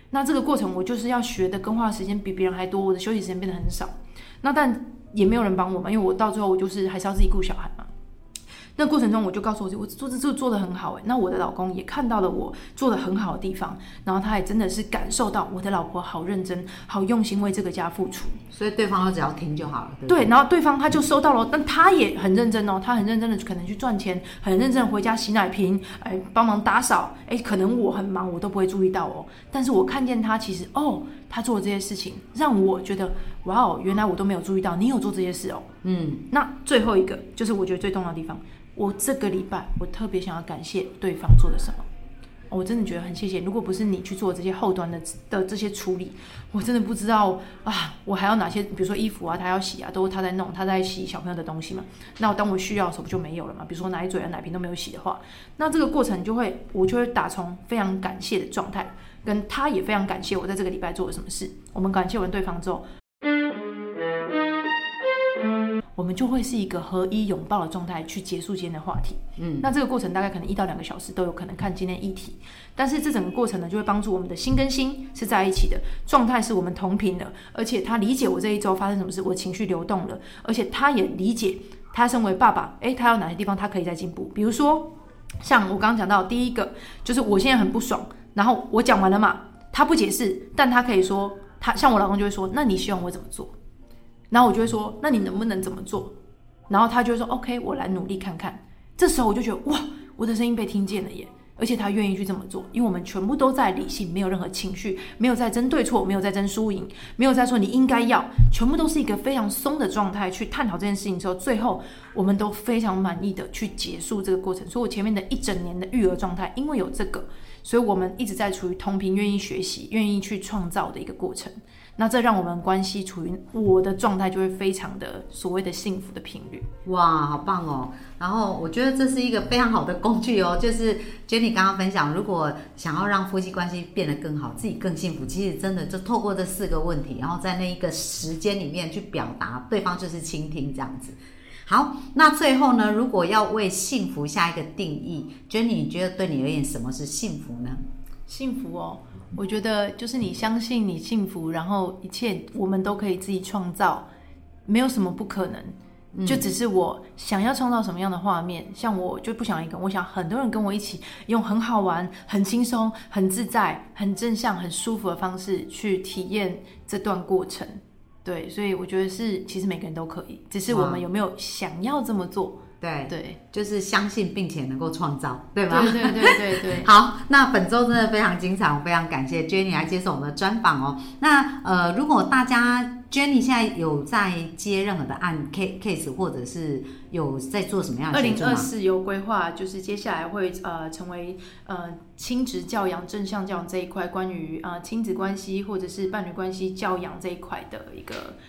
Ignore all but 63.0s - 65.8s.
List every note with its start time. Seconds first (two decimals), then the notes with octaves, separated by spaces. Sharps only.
63.23 D4
63.52 G#3
63.96 E3
64.30 D#4
64.66 A#5
65.04 C5
65.39 A3